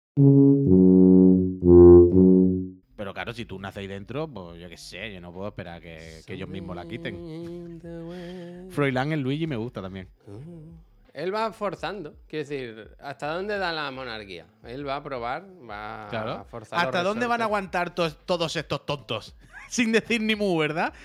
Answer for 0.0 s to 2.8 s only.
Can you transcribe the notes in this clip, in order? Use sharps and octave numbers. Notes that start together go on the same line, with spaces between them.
C#3
F#2
F2
F#2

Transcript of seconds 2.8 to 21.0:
Pero claro, si tú naces ahí dentro, pues yo qué sé, yo no puedo esperar que, que ellos mismos la quiten. Froilán el Luigi me gusta también. Él va forzando. Quiero decir, ¿hasta dónde da la monarquía? Él va a probar, va Claro. a forzar. ¿Hasta dónde van a aguantar todos estos tontos? Sin decir ni mu, ¿verdad?